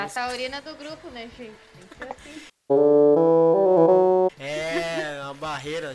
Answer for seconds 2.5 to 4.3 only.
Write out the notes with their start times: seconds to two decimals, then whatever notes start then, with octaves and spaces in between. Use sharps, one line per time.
2.70 C#3
2.76 D3
3.16 E3
3.54 G3
3.65 F#3
3.77 E3
3.88 F#3